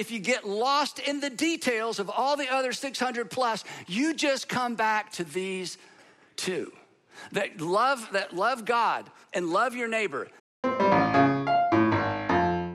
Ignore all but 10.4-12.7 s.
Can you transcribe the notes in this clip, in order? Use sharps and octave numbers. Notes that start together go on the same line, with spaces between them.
C4
G3
A1
C#3
F5
A2
G#1
F2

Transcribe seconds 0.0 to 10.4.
If you get lost in the details of all the other 600 plus, you just come back to these two. That love, that love God and love your neighbor.